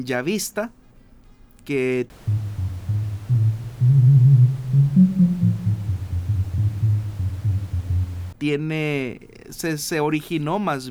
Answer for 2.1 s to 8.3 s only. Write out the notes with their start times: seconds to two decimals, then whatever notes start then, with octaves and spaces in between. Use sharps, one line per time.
2.27 G#2
2.58 F#2
2.88 G#2
3.29 B2
3.35 A2
3.81 B2
3.89 C#3
3.98 B2
4.07 C#3
4.16 B2
4.25 C#3
4.34 B2
4.73 C#3
4.96 F#3
5.19 F3
5.42 A2
5.66 G#2
5.88 F#2
6.12 F2
6.28 G#2
6.35 F#2
6.53 F#2
6.58 G#2
6.82 A2
6.89 G#2
7.19 F#2
7.44 G#2
7.50 F#2
7.73 F2
7.90 F2
7.96 F#2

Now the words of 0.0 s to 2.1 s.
yavista, que